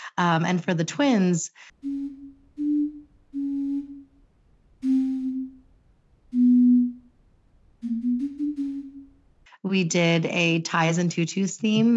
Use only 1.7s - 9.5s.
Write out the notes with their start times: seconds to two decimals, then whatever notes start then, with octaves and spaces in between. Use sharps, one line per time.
1.83 C#4
2.58 D4
3.33 C#4
4.83 C4
6.32 B3
7.82 A#3
8.02 B3
8.20 C#4
8.38 D4
8.57 C#4